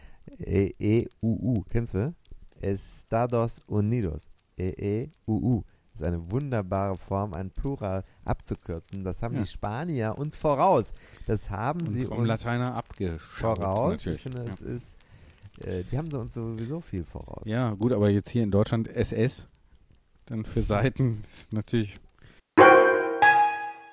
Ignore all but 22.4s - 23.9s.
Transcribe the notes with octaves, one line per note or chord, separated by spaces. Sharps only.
E4 F#4 A#4 C5 G5
G#5